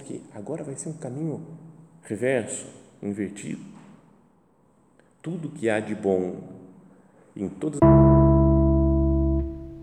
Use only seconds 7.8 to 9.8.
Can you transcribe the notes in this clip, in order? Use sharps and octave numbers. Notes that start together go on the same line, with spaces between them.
C#2 E4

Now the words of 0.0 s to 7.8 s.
que agora vai ser um caminho reverso, invertido. Tudo que há de bom em todas